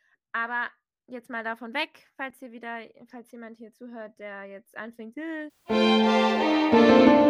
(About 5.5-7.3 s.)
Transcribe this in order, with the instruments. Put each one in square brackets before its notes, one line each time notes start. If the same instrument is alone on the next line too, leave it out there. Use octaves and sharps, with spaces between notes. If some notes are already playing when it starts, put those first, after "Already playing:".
[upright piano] A3 [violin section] F4 C5 G5
[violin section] G4 C5 F5 A5
A3 D#4 G4
[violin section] A3 D4 F4 A4 [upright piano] A#3
[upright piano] C4
D4